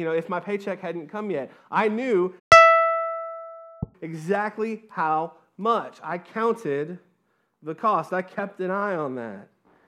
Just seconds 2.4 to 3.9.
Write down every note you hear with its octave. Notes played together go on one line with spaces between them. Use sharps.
E5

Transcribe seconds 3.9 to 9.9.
exactly how much. I counted the cost. I kept an eye on that.